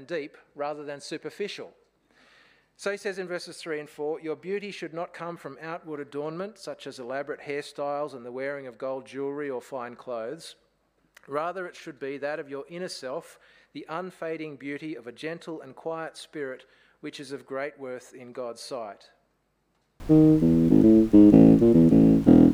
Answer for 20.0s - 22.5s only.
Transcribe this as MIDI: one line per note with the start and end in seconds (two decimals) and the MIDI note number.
20.09 20.36 51
20.41 20.65 40
20.70 20.83 32
20.83 21.01 45
21.13 21.31 44
21.32 21.54 33
21.61 21.74 46
21.74 21.87 40
21.91 22.17 33
22.26 22.47 28